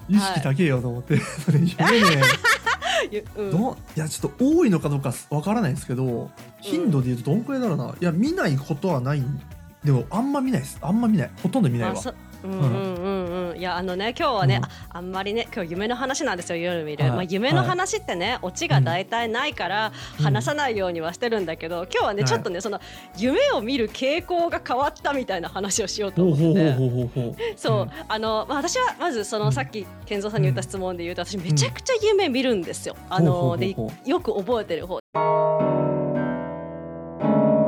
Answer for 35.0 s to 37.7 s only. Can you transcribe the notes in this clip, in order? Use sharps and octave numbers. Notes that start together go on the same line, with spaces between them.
D#3 G#4 E5 A#5 C#6 F6
E2 D3 F#3
E2 G6
F2 D3 D#3 G#3 A3 C#4